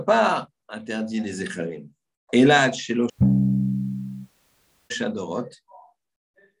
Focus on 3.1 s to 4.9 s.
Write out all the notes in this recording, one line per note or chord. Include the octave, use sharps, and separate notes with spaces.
C3 G3 A#3 C#4